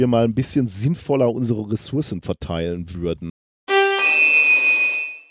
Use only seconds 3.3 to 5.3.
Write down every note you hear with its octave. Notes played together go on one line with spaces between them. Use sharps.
G4
D#7 E7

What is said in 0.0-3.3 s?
wir mal ein bisschen sinnvoller unsere Ressourcen verteilen würden.